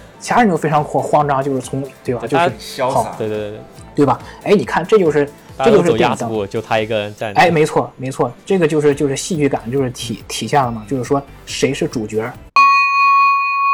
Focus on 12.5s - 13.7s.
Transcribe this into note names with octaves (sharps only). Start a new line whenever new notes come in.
C#6